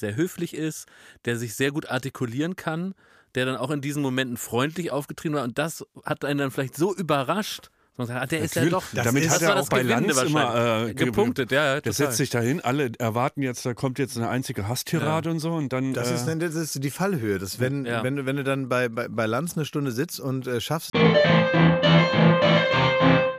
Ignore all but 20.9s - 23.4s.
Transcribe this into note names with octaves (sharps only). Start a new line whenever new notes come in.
A2 E3 A#4
A4
D5
A2 E3 C5
E2 E3
E2 E3 D5
C5
A2 E3
A2 E3 D5
C5
E2 C3 C5
E2 C3 E3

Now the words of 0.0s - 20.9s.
sehr höflich ist, der sich sehr gut artikulieren kann, der dann auch in diesen Momenten freundlich aufgetrieben war und das hat einen dann vielleicht so überrascht, Man sagt, ah, der ist ja doch. Damit das hat er das auch bei Lanz immer wahrscheinlich. äh, ge- gepunktet, ja, ja. Der total. setzt sich dahin, alle erwarten jetzt, da kommt jetzt eine einzige Hasstirade und so und dann. Das äh, ist, das ist die Fallhöhe. Das, wenn, Ja. wenn, du- wenn du dann bei, bei, bei Lanz eine Stunde sitzt und äh, schaffst